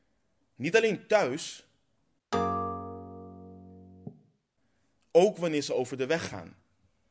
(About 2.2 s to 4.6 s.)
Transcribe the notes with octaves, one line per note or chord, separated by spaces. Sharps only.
F#2 A#3 G#4 D6